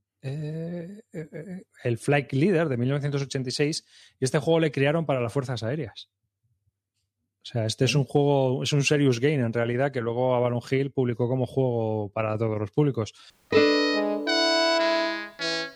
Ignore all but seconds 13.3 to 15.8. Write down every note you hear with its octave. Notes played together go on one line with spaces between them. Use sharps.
D4 A4 B4 D#5
G#3
E4 F#5
G#3
E3 C#4